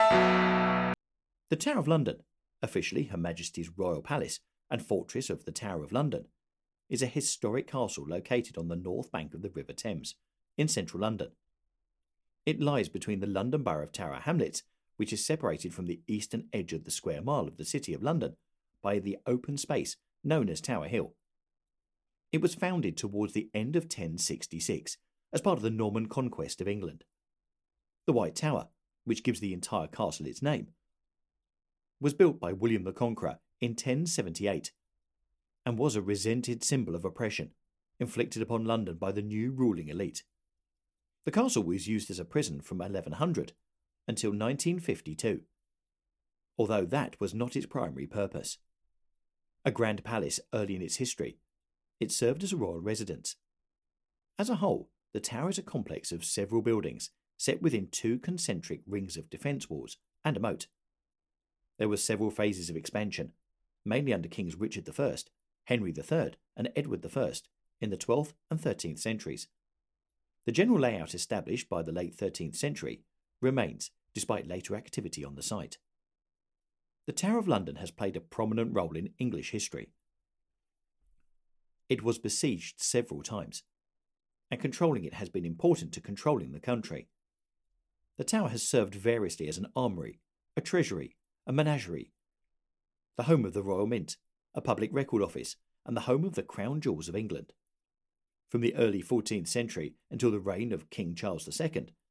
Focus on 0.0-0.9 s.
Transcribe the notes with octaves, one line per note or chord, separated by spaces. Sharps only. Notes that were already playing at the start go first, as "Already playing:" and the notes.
Already playing: E5 A5
B1 B2 F#3